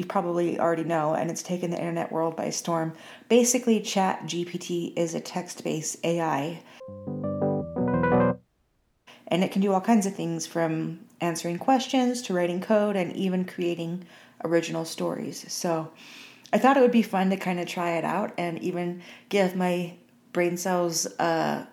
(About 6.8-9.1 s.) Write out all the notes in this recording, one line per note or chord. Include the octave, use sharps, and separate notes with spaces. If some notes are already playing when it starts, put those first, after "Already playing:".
Already playing: C5
G2
D3 G3 B3
G2 D5
D3 G3 B3
E2
B2 F#3 B3
B4
E2 C5
B4
B2 F#3 B3 D5
C5